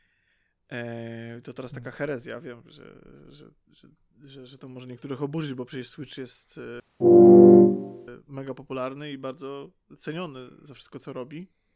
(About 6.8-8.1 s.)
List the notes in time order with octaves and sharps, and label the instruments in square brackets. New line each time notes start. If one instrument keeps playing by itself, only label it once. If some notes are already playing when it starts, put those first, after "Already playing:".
[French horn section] G2 B2 F#3 G3 F4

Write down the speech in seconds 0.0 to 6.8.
E, to teraz taka herezja, wiem, że, że, że, że, to może niektórych oburzyć, bo przecież Switch jest e,